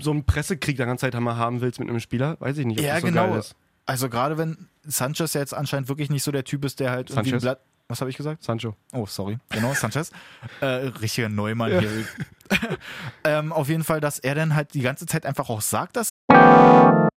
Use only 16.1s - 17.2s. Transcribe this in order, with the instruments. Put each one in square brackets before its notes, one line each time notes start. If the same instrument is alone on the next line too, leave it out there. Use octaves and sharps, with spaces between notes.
[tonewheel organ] D#3 F3 A3 [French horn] B3 [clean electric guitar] C#4 G4